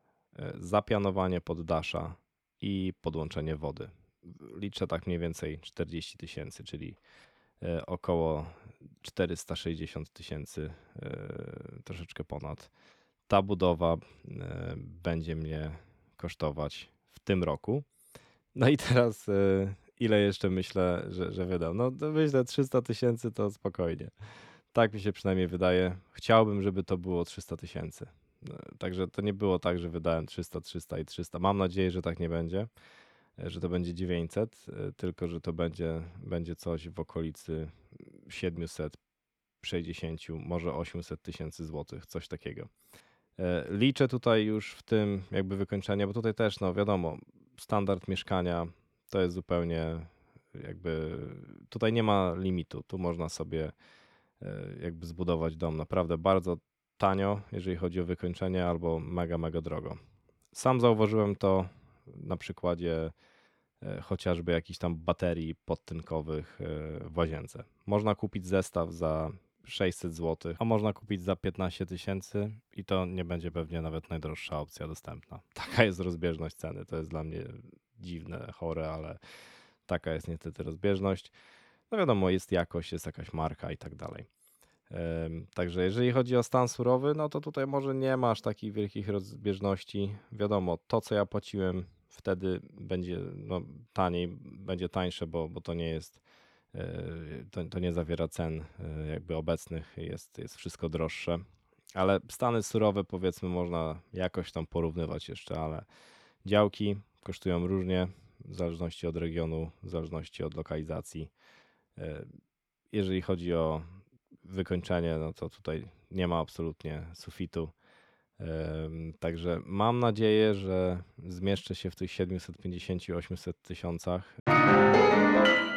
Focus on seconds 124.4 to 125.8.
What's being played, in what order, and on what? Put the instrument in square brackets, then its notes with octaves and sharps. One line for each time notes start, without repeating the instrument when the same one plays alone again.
[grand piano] A#2 D3 D#4 F5 D#6 C#7
G#2 C3 G3
B3 G#4 A4
G#3 A#3 D4
G#3 C4 E4
F6 B6 F#7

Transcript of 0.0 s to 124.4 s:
e, zapianowanie poddasza i podłączenie wody. Liczę tak mniej więcej 40 tysięcy, czyli około 460 tysięcy, e, troszeczkę ponad. Ta budowa e, będzie mnie kosztować w tym roku. No i teraz e, ile jeszcze myślę, że, że wydam? No myślę 300 tysięcy to spokojnie. Tak mi się przynajmniej wydaje. Chciałbym, żeby to było 300 tysięcy. Także to nie było tak, że wydałem 300, 300 i 300. Mam nadzieję, że tak nie będzie, że to będzie 900, tylko że to będzie, będzie coś w okolicy 760, może 800 tysięcy złotych, coś takiego. E, liczę tutaj już w tym jakby wykończenie, bo tutaj też, no wiadomo, standard mieszkania to jest zupełnie jakby, tutaj nie ma limitu, tu można sobie e, jakby zbudować dom naprawdę bardzo tanio, jeżeli chodzi o wykończenie, albo mega, mega drogo. Sam zauważyłem to na przykładzie e, chociażby jakichś tam baterii podtynkowych w łazience. Można kupić zestaw za 600 zł, a można kupić za 15 tysięcy i to nie będzie pewnie nawet najdroższa opcja dostępna. Taka jest rozbieżność ceny. To jest dla mnie dziwne, chore, ale taka jest niestety rozbieżność. No wiadomo, jest jakość, jest jakaś marka i tak dalej. Także jeżeli chodzi o stan surowy, no to tutaj może nie masz takich wielkich rozbieżności. Wiadomo, to co ja płaciłem wtedy będzie no, taniej, będzie tańsze, bo, bo to nie jest E, to, to nie zawiera cen e, jakby obecnych, jest, jest wszystko droższe. Ale stany surowe powiedzmy można jakoś tam porównywać jeszcze, ale działki kosztują różnie w zależności od regionu, w zależności od lokalizacji. E, jeżeli chodzi o wykończenie, no to tutaj nie ma absolutnie sufitu. Także mam nadzieję, że zmieszczę się w tych 750-800 tysiącach.